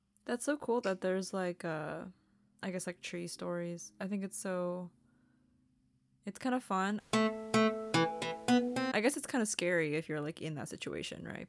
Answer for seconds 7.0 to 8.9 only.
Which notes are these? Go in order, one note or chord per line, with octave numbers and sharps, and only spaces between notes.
A3
A3
E3
E3
B3
C4